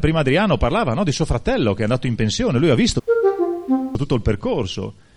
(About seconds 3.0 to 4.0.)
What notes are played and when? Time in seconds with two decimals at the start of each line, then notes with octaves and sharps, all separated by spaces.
3.08 A#4
3.22 G4
3.39 F4
3.68 C4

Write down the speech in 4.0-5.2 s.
tutto il percorso